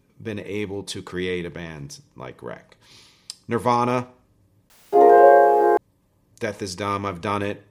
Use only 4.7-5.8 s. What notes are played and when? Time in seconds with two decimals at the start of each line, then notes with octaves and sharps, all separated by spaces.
4.92 G#3 C#4 F4 G#4
5.01 A#4
5.09 C5
5.17 C#5
5.26 C5
5.60 F4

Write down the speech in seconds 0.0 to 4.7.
been able to create a band like REC. Nirvana,